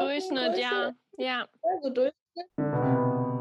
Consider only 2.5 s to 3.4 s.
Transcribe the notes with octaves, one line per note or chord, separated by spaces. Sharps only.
D3
B2
C3
B3